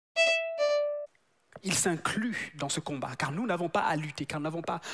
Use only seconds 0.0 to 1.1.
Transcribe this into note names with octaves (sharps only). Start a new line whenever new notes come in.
E5
D5